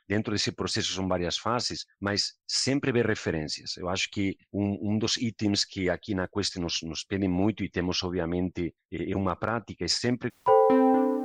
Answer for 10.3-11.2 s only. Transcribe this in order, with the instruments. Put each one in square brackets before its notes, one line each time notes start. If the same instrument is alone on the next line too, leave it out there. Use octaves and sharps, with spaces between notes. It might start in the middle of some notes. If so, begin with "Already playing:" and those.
[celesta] A4 C5 G5 B5
[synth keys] C4
D4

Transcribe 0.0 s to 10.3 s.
dentro desse processo são várias fases, mas sempre ver referências. Eu acho que um, um dos itens que aqui na Quest nos, nos pedem muito e temos, obviamente, é uma prática, é sempre